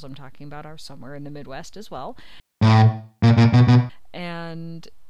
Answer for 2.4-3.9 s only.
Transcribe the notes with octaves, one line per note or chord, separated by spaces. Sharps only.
A2
A#2
A#2
B2
B2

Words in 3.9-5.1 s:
And